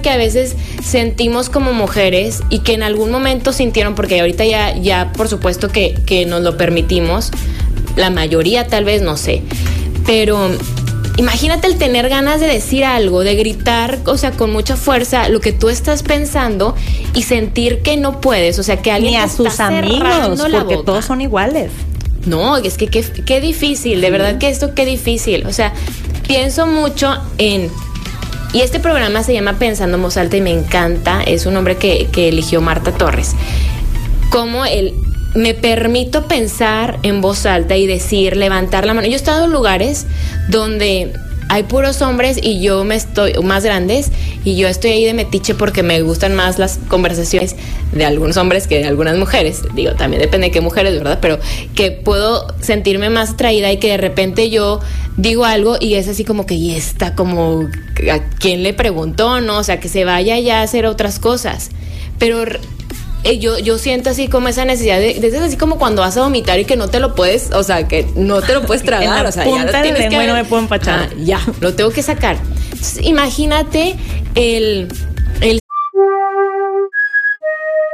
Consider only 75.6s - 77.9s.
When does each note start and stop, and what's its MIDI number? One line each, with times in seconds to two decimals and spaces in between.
75.71 75.86 86
75.95 76.83 67
76.94 77.33 92
77.42 77.91 75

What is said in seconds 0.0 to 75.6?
que a veces sentimos como mujeres y que en algún momento sintieron, porque ahorita ya, ya por supuesto que, que nos lo permitimos, la mayoría tal vez, no sé. Pero imagínate el tener ganas de decir algo, de gritar, o sea, con mucha fuerza lo que tú estás pensando y sentir que no puedes, o sea, que alguien Ni a sus amigos, porque todos son iguales. No, es que qué, difícil, de verdad que esto qué difícil. O sea, pienso mucho en y este programa se llama Pensando en y me encanta. Es un hombre que, que eligió Marta Torres. Como el me permito pensar en voz alta y decir, levantar la mano. Yo he estado en lugares donde hay puros hombres y yo me estoy más grandes y yo estoy ahí de metiche porque me gustan más las conversaciones de algunos hombres que de algunas mujeres. Digo, también depende de qué mujeres, ¿verdad? Pero que puedo sentirme más atraída y que de repente yo digo algo y es así como que y está como a quién le preguntó, ¿no? O sea, que se vaya ya a hacer otras cosas. Pero eh, yo, yo siento así como esa necesidad de, de, así como cuando vas a vomitar y que no te lo puedes, o sea, que no te lo puedes tragar, o sea, ya lo tienes que no me puedo empachar. Ah, ya, lo tengo que sacar. imagínate el, el